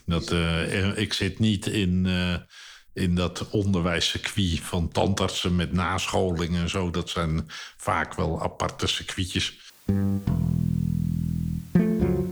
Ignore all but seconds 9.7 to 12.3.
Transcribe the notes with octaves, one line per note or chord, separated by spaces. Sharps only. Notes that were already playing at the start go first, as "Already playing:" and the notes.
G2
E1
F3 A3
C#2 F#2 F3 F#3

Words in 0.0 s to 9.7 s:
Dat, ik zit niet in, in dat onderwijscircuit van tandartsen met nascholing en zo. Dat zijn vaak wel aparte circuitjes.